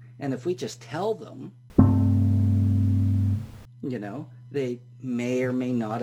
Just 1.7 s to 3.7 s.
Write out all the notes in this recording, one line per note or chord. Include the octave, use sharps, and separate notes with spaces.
G2 C3 A3 C4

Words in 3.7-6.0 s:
you know, they may or may not.